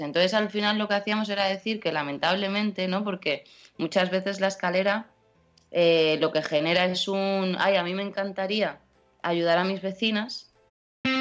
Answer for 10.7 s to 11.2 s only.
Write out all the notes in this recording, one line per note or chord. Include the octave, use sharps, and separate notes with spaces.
C4